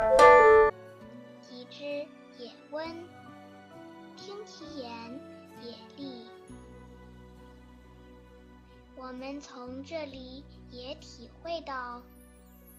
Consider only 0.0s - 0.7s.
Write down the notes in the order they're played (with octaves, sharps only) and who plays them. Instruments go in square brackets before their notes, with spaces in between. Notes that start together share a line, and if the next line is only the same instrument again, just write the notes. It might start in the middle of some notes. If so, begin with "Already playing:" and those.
Already playing: [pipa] A3
[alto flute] C5
[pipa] D4 [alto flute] B4
[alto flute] A4